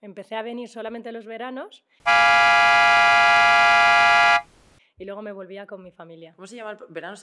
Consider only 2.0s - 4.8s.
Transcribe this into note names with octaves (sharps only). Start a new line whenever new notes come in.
F5 G#5 B5 D6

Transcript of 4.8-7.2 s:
y luego me volvía con mi familia. ¿Cómo se llama? el Veranos